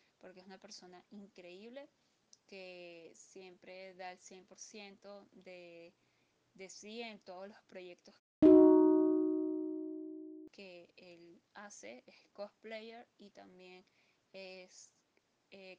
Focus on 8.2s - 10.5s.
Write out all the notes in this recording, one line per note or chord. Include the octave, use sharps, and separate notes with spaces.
D#4 F#4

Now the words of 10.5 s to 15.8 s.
que él hace, es cosplayer y también es eh,